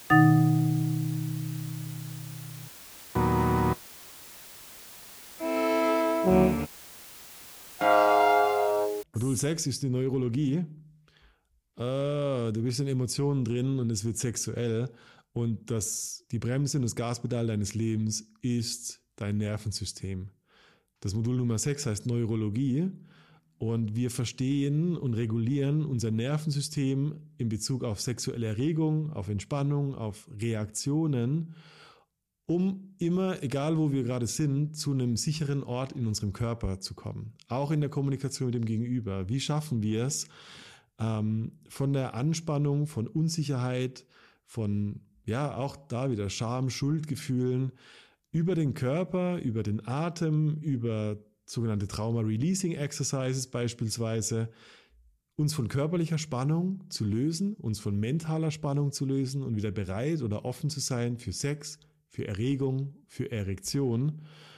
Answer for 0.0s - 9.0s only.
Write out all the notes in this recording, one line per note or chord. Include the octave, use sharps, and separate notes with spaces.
B2 D#3 D#4 F#5 D#6 A6
D#2 A#2 F#3 B3
C4 E4 A4
D#2 D3 F#3
G#2 F5